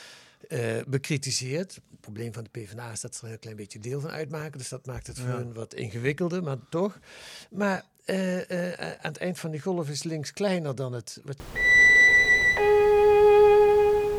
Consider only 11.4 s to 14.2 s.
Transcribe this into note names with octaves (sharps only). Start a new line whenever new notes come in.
B6
G#4